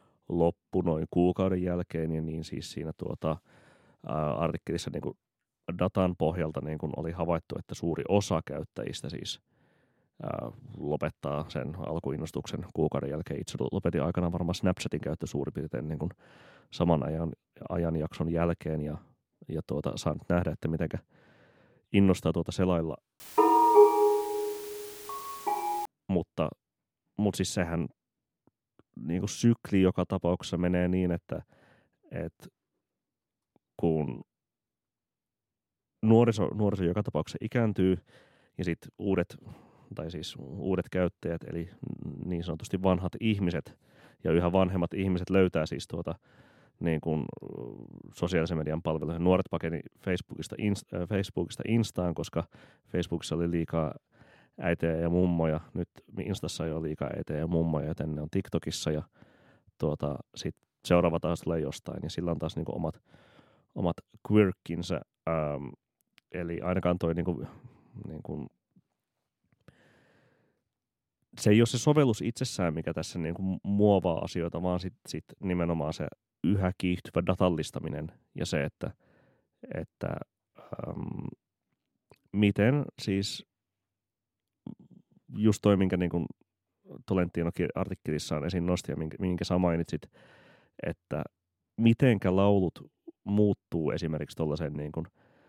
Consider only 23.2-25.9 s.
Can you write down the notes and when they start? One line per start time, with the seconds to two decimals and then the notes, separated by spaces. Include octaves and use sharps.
23.37 D#4 E4 A4 A#4 F#5 B5
23.74 G#4 G#5
25.09 C#6
25.47 F4 G#5